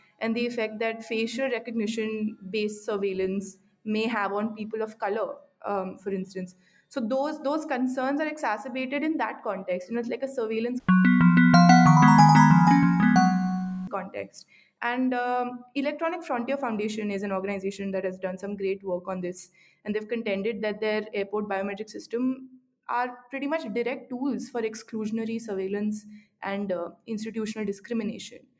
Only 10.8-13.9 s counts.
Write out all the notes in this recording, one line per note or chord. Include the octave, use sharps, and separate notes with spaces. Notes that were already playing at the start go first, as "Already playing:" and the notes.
F#3
B3
F3
B3
F3 F5
B3 F#5
D#3 C#6
B5
G#3 B3
A#5
D#3 G#5
G#5
G#3 B3 A#5 B5
F3
A#3 C#4 G#5
F3
G#3 B3
F#3 F#5